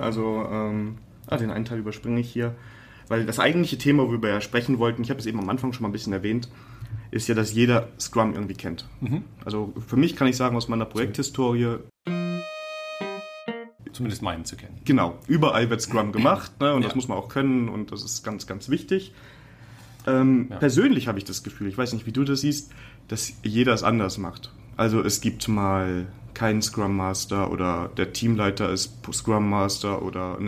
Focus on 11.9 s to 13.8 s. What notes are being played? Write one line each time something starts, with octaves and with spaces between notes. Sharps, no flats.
F3 D#5
G3
A#3